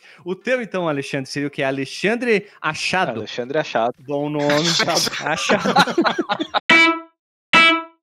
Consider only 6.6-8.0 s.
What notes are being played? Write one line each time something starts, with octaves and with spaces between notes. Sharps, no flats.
E4
E4